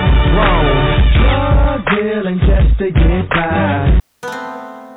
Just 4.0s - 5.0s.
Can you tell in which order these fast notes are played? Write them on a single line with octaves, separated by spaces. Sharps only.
B3 A3 C4